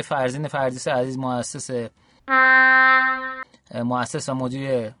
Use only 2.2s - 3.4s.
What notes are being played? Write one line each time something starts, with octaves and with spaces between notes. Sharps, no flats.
C4